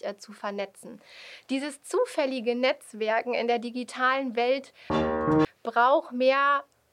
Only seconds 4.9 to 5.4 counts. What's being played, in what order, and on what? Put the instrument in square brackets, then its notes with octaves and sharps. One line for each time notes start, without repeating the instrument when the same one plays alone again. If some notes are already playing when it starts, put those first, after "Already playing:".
Already playing: [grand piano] D#2 D#3
D#3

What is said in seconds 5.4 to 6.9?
braucht mehr